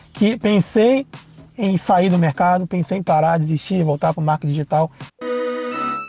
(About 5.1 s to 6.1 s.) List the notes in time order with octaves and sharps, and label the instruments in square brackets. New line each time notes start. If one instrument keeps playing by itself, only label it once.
[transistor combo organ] B3 D#4 [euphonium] B4
[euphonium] C#2 [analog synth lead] E6